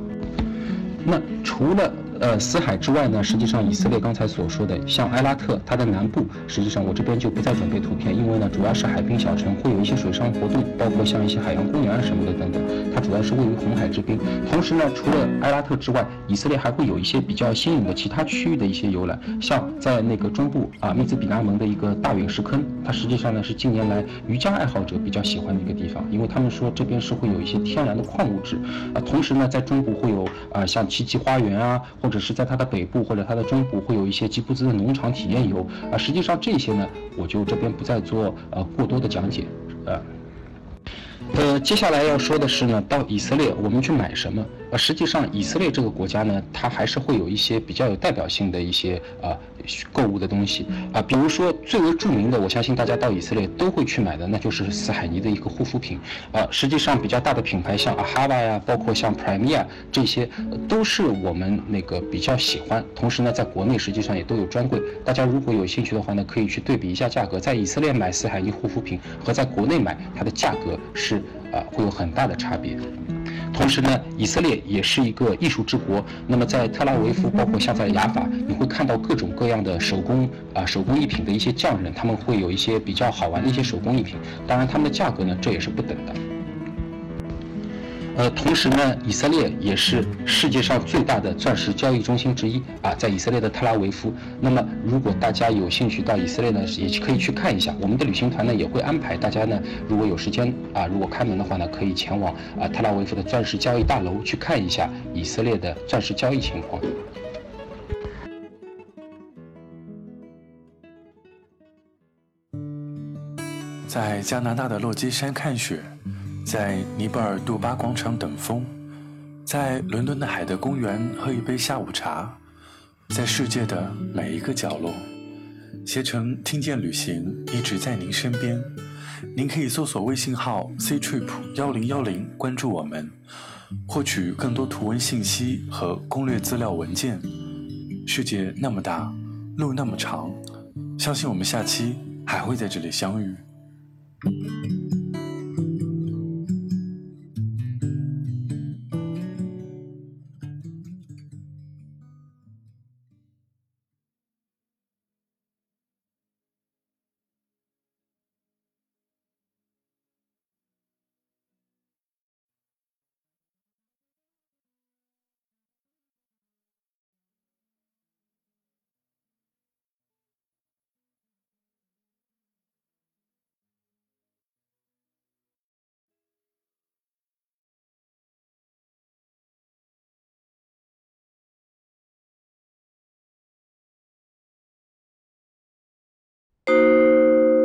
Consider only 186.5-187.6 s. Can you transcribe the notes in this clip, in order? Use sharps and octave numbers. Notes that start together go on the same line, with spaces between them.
A#3 D#4 F#4 C5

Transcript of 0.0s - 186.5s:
那除了呃死海之外呢，实际上以色列刚才所说的像埃拉特，它的南部，实际上我这边就不再准备图片，因为呢主要是海滨小城，会有一些水上活动，包括像一些海洋公园啊什么的等等。它主要是位于红海之滨。同时呢，除了埃拉特之外，以色列还会有一些比较新颖的其他区域的一些游览，像在那个中部啊密兹比拉门的一个大陨石坑，它实际上呢是近年来瑜伽爱好者比较喜欢的一个地方，因为他们说这边是会有一些天然的矿物质啊。同时呢，在中部会有啊像奇迹花园啊，或者是在它的北部或者它的中部会有一些吉布兹的农场体验游啊。实际上这些呢，我就这边不再做呃过多的讲解，呃。呃，接下来要说的是呢，到以色列我们去买什么？呃，实际上以色列这个国家呢，它还是会有一些比较有代表性的一些啊购物的东西啊，比如说最为著名的，我相信大家到以色列都会去买的，那就是斯海尼的一个护肤品啊。实际上比较大的品牌像阿哈瓦呀，包括像 Premier 这些，都是我们那个比较喜欢。同时呢，在国内实际上也都有专柜，大家如果有兴趣的话呢，可以去对比一下价格，在以色列买斯海尼护肤品和在国内买它的价格是啊会有很大的差别。同时呢，以色列也是一个艺术之国。那么在特拉维夫，包括像在雅法，你会看到各种各样的手工啊手工艺品的一些匠人，他们会有一些比较好玩的一些手工艺品。当然，他们的价格呢，这也是不等的。呃，同时呢，以色列也是世界上最大的钻石交易中心之一啊，在以色列的特拉维夫。那么，如果大家有兴趣到以色列呢，也可以去看一下。我们的旅行团呢也会安排大家呢，如果有时间啊，如果开门的话呢，可以前往啊特拉维夫的钻石交易大楼去看一下以色列的钻石交易情况。在加拿大的落基山看雪。在尼泊尔杜巴广场等风，在伦敦的海德公园喝一杯下午茶，在世界的每一个角落，携程听见旅行一直在您身边。您可以搜索微信号 c trip 幺零幺零关注我们，获取更多图文信息和攻略资料文件。世界那么大，路那么长，相信我们下期还会在这里相遇。